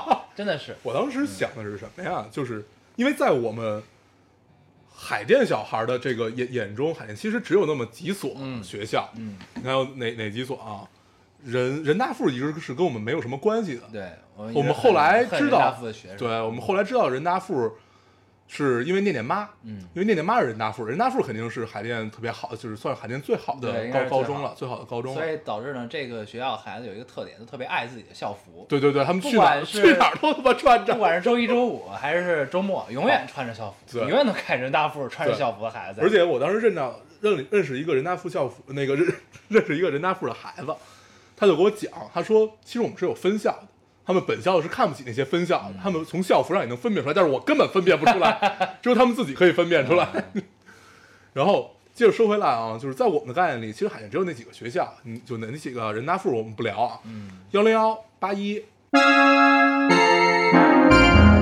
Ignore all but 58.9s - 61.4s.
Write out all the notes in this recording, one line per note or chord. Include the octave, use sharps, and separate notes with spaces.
C#4 F5 G#5 D#6 E6
F3 A4 A#5 C7 C#7
F3 C4 C#4 D#4
A1 F4 C5 C6 F6 D7
E2 G#3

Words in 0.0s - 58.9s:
真的是我当时想的是什么呀？就是因为在我们海淀小孩的这个眼眼中，海淀其实只有那么几所嗯学校。嗯，你看有哪哪几所啊？人人大附一直是跟我们没有什么关系的。对。我们后来知道对，我们后来知道人大附是因为念念妈，嗯。因为念念妈是人大附，人大附肯定是海淀特别好，就是算是海淀最好的高高中了，最好的高中。所以导致呢，这个学校孩子有一个特点，就特别爱自己的校服，对对对，他们不去哪儿管是去哪儿都他妈穿着。不。管是周一、周五还是周末，永远穿着校服，对。永远都看人大附穿着校服的孩子。而且我当时认到认认识一个人大附校服，那个认认识一个人大附的孩子，他就给我讲，他说其实我们是有分校的，他们本校是看不起那些分校的，他们从校服上也能分辨出来，但是我根本分辨不出来， 只有他们自己可以分辨出来。然后接着说回来啊，就是在我们的概念里，其实海淀只有那几个学校，嗯，就那那几个人大附我们不聊啊，嗯，幺零幺八一，